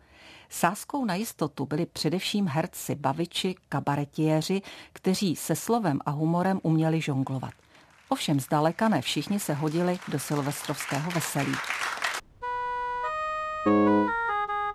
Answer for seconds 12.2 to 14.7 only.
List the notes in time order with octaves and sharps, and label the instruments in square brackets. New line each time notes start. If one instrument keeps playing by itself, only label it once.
[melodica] B4
D#5
[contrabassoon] G#2 [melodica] C#5
[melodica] B4
A#4
G#4
G#4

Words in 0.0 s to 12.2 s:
Sázkou na jistotu byli především herci, baviči, kabaretiéři, kteří se slovem a humorem uměli žonglovat. Ovšem zdaleka ne všichni se hodili do silvestrovského veselí.